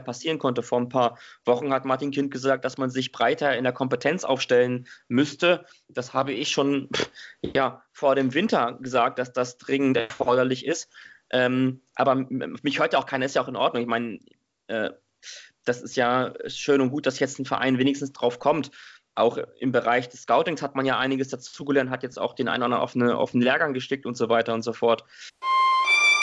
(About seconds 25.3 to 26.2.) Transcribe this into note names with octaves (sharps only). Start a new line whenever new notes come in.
C6
D6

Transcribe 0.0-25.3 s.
passieren konnte. Vor ein paar Wochen hat Martin Kind gesagt, dass man sich breiter in der Kompetenz aufstellen müsste. Das habe ich schon ja, vor dem Winter gesagt, dass das dringend erforderlich ist. Ähm, aber mich hört ja auch keiner, ist ja auch in Ordnung. Ich meine, äh, das ist ja schön und gut, dass jetzt ein Verein wenigstens drauf kommt auch im Bereich des Scoutings hat man ja einiges dazugelernt, hat jetzt auch den einen oder anderen auf, eine, auf einen Lehrgang gestickt und so weiter und so fort.